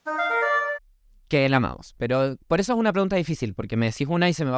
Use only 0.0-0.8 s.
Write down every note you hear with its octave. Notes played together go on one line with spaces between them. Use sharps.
D#4
F5
A#4
D5